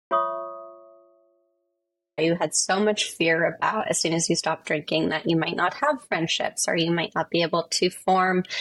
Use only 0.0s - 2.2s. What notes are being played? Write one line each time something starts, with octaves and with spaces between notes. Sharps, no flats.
F4 C#5 E5 C#6 D#6